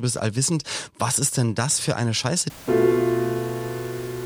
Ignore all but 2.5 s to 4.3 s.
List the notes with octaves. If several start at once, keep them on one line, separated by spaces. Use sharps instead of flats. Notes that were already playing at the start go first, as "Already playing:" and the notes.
B2 A3 F4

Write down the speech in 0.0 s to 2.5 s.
bist allwissend, was ist denn das für eine Scheiße,